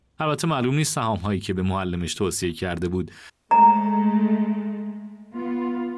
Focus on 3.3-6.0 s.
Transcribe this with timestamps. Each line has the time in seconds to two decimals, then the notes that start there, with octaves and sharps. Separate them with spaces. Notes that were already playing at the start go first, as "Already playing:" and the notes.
3.51 G#3 A3 A#5
5.34 B3 F4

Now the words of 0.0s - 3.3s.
البته معلوم نیست سهام هایی که به معلمش توصیه کرده بود